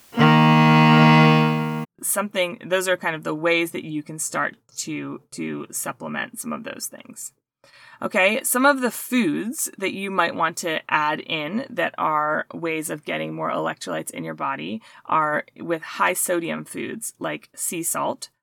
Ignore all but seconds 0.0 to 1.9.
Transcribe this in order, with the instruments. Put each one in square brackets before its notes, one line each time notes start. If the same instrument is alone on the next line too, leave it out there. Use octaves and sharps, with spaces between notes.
[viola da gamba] D#3 A#3